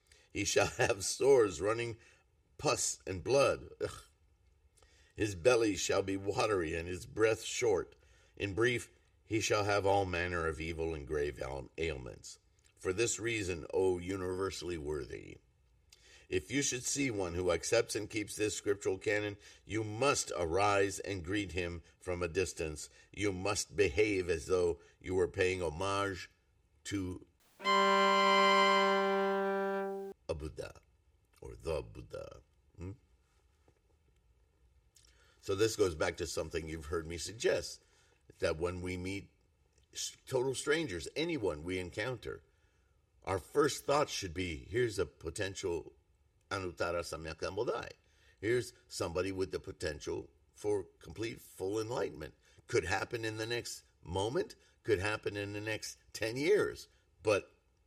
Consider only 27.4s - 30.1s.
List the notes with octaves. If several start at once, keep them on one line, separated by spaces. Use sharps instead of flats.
G3 B5 C6